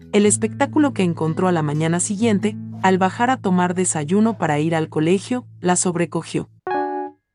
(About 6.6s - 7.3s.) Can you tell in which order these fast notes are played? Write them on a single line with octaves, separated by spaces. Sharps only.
F#4 G#5 D4